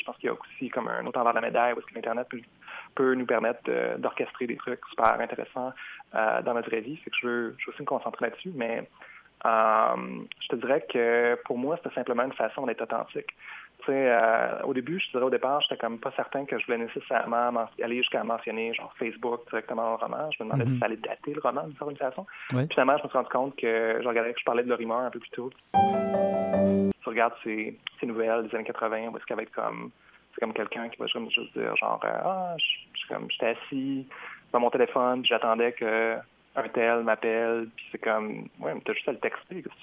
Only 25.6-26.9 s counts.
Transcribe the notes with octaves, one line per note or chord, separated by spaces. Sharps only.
A2 G3 G5
E5
D5
E5
G2 G3 D5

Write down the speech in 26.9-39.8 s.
Tu regardes ces, ces nouvelles des années 80 où est-ce avait comme c'est comme quelqu'un qui va juste, dire genre euh, ah je comme j'étais assis dans mon téléphone, j'attendais que un tel m'appelle, puis c'est comme ouais mais t'as juste à le texter, qu'est-ce que